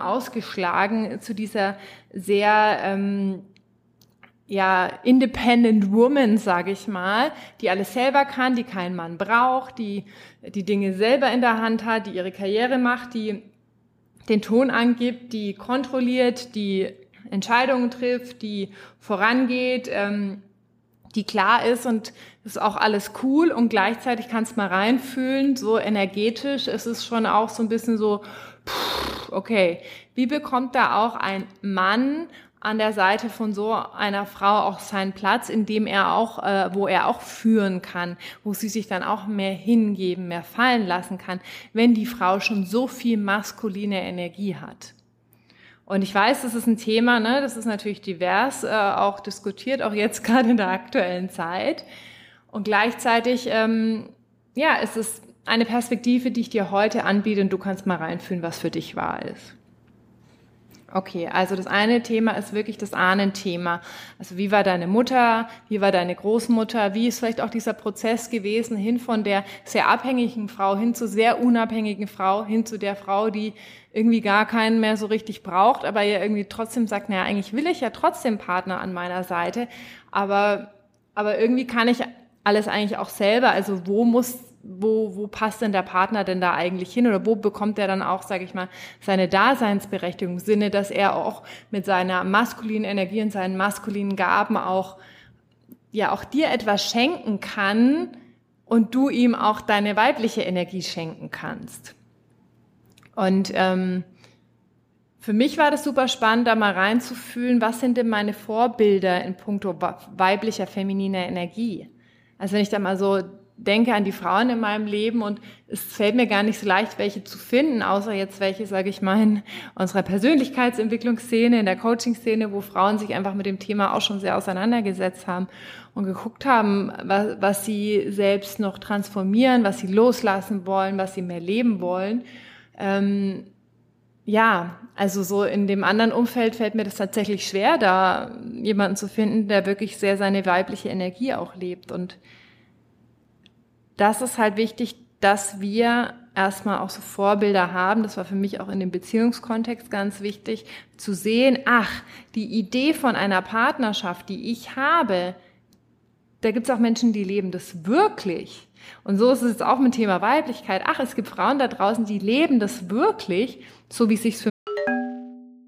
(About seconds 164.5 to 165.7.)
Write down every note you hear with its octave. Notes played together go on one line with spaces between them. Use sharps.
G#4
D5
B3